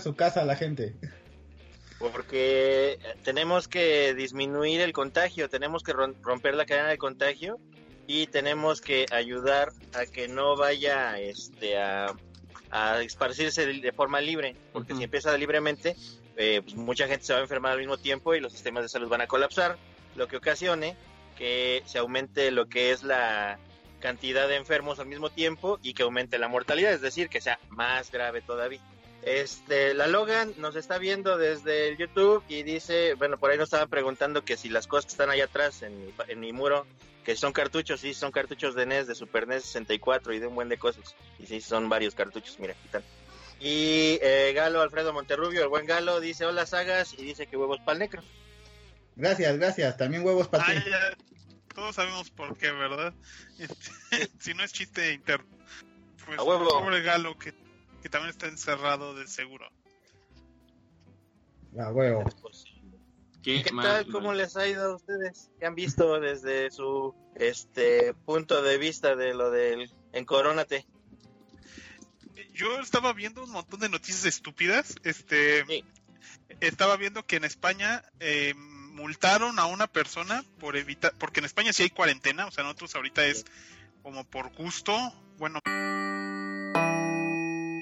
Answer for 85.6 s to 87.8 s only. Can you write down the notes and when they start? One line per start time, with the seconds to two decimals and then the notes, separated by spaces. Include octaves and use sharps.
85.66 G3 D4 D5 A#6 B6
86.75 E3 D#7